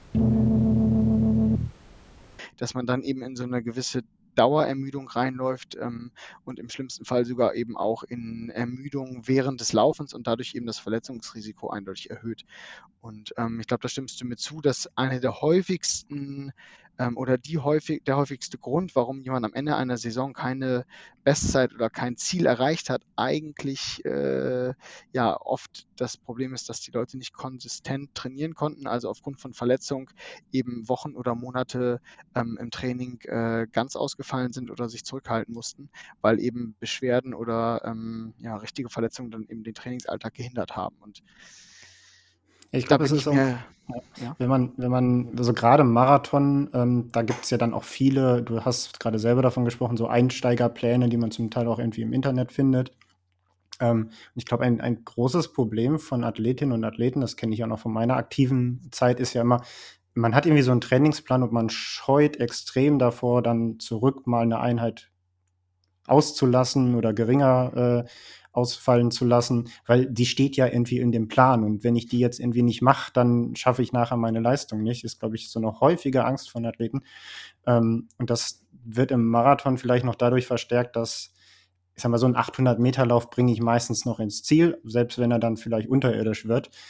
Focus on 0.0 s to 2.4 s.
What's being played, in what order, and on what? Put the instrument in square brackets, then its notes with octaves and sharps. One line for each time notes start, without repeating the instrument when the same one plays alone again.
[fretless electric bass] D#1 B2 [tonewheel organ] A3